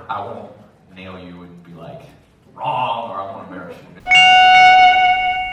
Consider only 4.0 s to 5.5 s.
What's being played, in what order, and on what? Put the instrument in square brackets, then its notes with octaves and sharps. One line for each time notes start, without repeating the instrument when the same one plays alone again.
[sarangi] F#5 [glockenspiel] C#7 F7
[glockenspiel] C#7